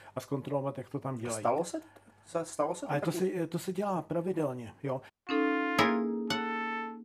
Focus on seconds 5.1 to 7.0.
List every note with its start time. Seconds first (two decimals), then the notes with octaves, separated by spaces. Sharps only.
5.29 C#4 D#4 F4 A4
5.79 A#3 E4 G#4 A#4
6.30 A4 F#5